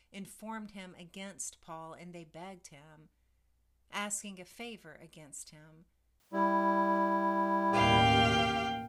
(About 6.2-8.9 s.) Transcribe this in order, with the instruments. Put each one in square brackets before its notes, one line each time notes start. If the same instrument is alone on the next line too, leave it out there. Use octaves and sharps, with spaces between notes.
[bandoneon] G3 E4
[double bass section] A1 D#2 B2 [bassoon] G4 [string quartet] F5 G5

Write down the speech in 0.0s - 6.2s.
informed him against Paul, and they begged him, asking a favor against him,